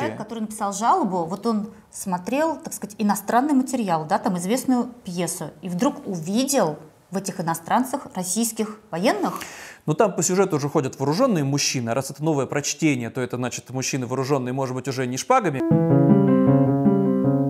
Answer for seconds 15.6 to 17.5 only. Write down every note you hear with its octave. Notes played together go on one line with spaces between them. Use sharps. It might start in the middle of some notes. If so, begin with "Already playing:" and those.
Already playing: E4
E3
C#3
G3
C4
C#3
C#3
G3
C4
C#3